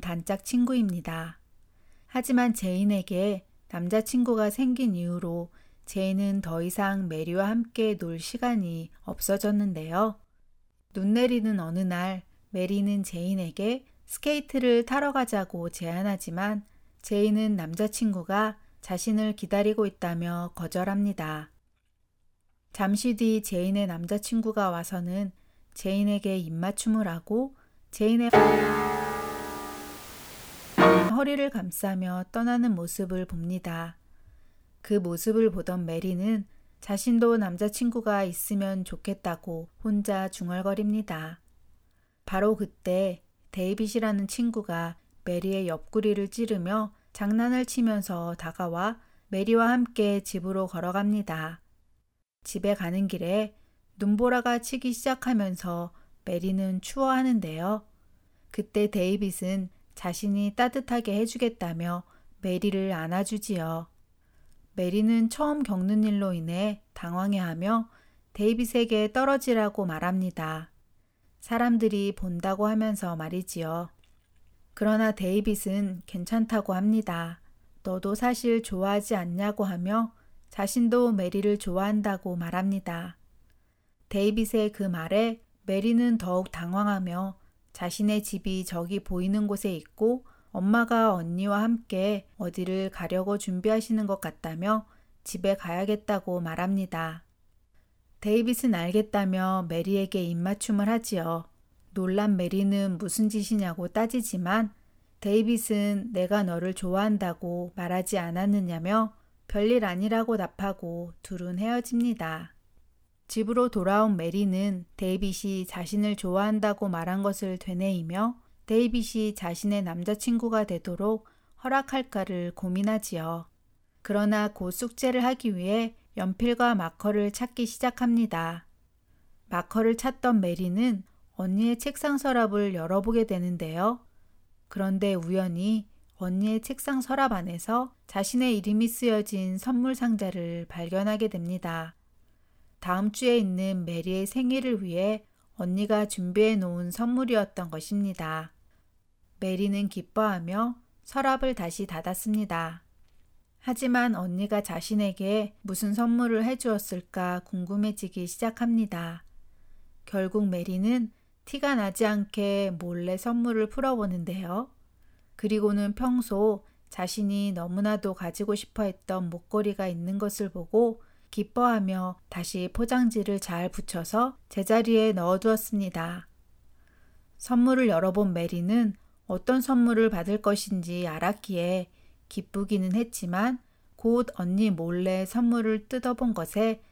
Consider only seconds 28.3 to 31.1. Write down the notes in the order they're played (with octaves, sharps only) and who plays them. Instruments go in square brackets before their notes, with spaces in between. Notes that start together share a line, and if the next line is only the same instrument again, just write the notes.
[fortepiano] D2 G#3 G#4 A4 F#5
F#2 A2 F3 A#4 D#5 C#6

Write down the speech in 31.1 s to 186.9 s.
허리를 감싸며 떠나는 모습을 봅니다. 그 모습을 보던 메리는 자신도 남자친구가 있으면 좋겠다고 혼자 중얼거립니다. 바로 그때 데이빗이라는 친구가 메리의 옆구리를 찌르며 장난을 치면서 다가와 메리와 함께 집으로 걸어갑니다. 집에 가는 길에 눈보라가 치기 시작하면서 메리는 추워하는데요. 그때 데이빗은 자신이 따뜻하게 해주겠다며 메리를 안아주지요. 메리는 처음 겪는 일로 인해 당황해하며 데이빗에게 떨어지라고 말합니다. 사람들이 본다고 하면서 말이지요. 그러나 데이빗은 괜찮다고 합니다. 너도 사실 좋아하지 않냐고 하며 자신도 메리를 좋아한다고 말합니다. 데이빗의 그 말에 메리는 더욱 당황하며 자신의 집이 저기 보이는 곳에 있고 엄마가 언니와 함께 어디를 가려고 준비하시는 것 같다며 집에 가야겠다고 말합니다. 데이빗은 알겠다며 메리에게 입맞춤을 하지요. 놀란 메리는 무슨 짓이냐고 따지지만 데이빗은 내가 너를 좋아한다고 말하지 않았느냐며 별일 아니라고 답하고 둘은 헤어집니다. 집으로 돌아온 메리는 데이빗이 자신을 좋아한다고 말한 것을 되뇌이며 데이빗이 자신의 남자친구가 되도록 허락할까를 고민하지요. 그러나 곧 숙제를 하기 위해 연필과 마커를 찾기 시작합니다. 마커를 찾던 메리는 언니의 책상 서랍을 열어보게 되는데요. 그런데 우연히 언니의 책상 서랍 안에서 자신의 이름이 쓰여진 선물 상자를 발견하게 됩니다. 다음 주에 있는 메리의 생일을 위해 언니가 준비해 놓은 선물이었던 것입니다. 메리는 기뻐하며 서랍을 다시 닫았습니다. 하지만 언니가 자신에게 무슨 선물을 해주었을까 궁금해지기 시작합니다. 결국 메리는 티가 나지 않게 몰래 선물을 풀어보는데요. 그리고는 평소 자신이 너무나도 가지고 싶어 했던 목걸이가 있는 것을 보고 기뻐하며 다시 포장지를 잘 붙여서 제자리에 넣어두었습니다. 선물을 열어본 메리는 어떤 선물을 받을 것인지 알았기에 기쁘기는 했지만 곧 언니 몰래 선물을 뜯어본 것에